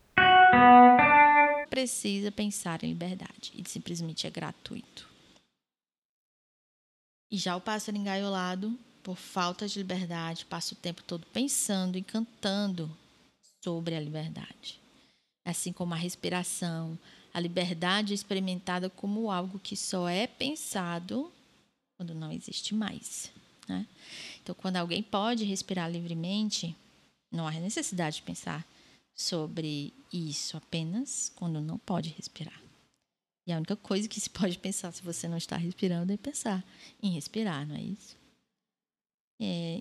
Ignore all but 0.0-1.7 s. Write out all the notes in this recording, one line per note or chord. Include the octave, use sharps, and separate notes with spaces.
F#4
B3
D4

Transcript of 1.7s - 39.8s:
precisa pensar em liberdade, ele simplesmente é gratuito. E já o pássaro engaiolado, por falta de liberdade, passa o tempo todo pensando e cantando sobre a liberdade. Assim como a respiração, a liberdade é experimentada como algo que só é pensado quando não existe mais. Né? Então, quando alguém pode respirar livremente, não há necessidade de pensar sobre isso apenas quando não pode respirar. E a única coisa que se pode pensar se você não está respirando é pensar em respirar, não é isso? É,